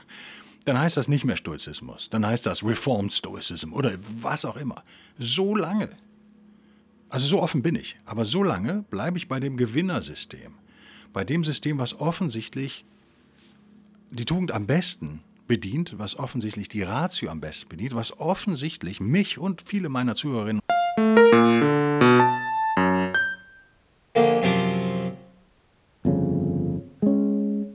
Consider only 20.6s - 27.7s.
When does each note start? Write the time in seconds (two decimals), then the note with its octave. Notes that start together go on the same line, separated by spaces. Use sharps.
20.70 F5
20.97 A3
21.17 A#4
21.32 A#2
21.61 D3
22.01 B2
22.20 A5
22.77 F#2
23.14 G6
24.15 A#1 D3 A#3
24.42 F#2 C3 F3 C5 D6
26.05 G1 F2 C#3
27.02 G#3 C#4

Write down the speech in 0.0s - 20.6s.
Dann heißt das nicht mehr Stoizismus. Dann heißt das Reformed Stoicism oder was auch immer. So lange. Also so offen bin ich. Aber so lange bleibe ich bei dem Gewinnersystem. Bei dem System, was offensichtlich die Tugend am besten bedient, was offensichtlich die Ratio am besten bedient, was offensichtlich mich und viele meiner Zuhörerinnen